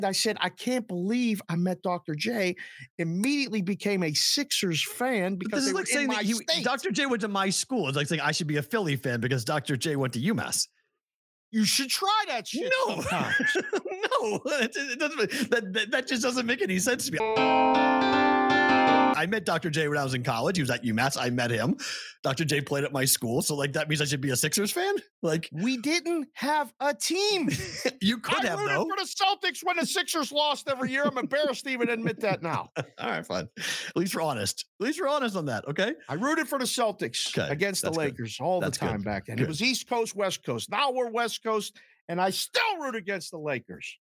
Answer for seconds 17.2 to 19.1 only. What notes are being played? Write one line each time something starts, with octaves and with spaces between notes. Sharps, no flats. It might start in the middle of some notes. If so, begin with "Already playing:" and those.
Already playing: A3
C4 D#4
D4 F4
G4
D4 F4
D4 F4
C4 D#4
A#3 D4